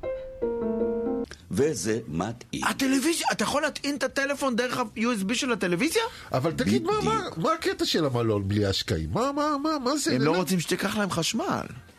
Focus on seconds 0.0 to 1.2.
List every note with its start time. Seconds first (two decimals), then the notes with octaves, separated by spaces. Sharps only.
0.03 C5
0.42 A#3
0.61 A3
0.80 A#3
1.06 C4